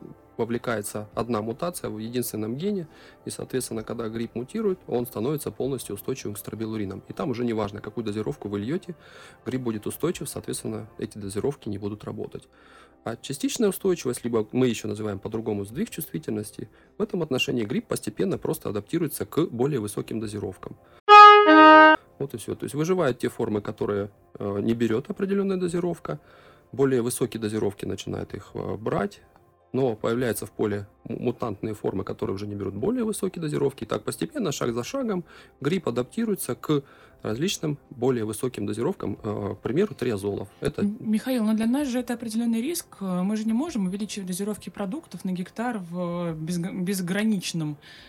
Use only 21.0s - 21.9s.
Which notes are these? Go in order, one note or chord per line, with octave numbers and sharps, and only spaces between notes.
G#4
D#4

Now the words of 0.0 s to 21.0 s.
вовлекается одна мутация в единственном гене, и, соответственно, когда гриб мутирует, он становится полностью устойчивым к стробилуринам. И там уже не важно, какую дозировку вы льете, гриб будет устойчив, соответственно, эти дозировки не будут работать. А частичная устойчивость, либо мы еще называем по-другому сдвиг чувствительности, в этом отношении гриб постепенно просто адаптируется к более высоким дозировкам.